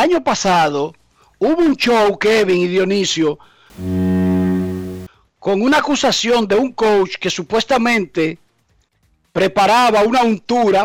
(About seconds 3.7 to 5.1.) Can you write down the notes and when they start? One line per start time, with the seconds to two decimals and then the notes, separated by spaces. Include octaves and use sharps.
3.80 F#2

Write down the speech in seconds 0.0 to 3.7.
año pasado hubo un show, Kevin y Dionisio,